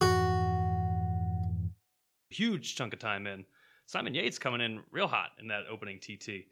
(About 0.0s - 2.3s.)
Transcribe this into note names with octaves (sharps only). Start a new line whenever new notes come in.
F2 G#2 E3 F#4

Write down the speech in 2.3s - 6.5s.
huge chunk of time in, Simon Yates coming in real hot in that opening TT.